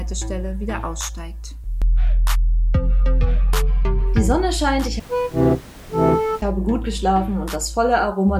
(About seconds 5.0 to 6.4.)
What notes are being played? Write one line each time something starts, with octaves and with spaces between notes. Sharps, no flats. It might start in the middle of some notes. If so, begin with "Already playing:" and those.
B4
D2 C3 E3
D2 C3 E3 A4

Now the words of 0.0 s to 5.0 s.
Haltestelle wieder aussteigt. Die Sonne scheint, ich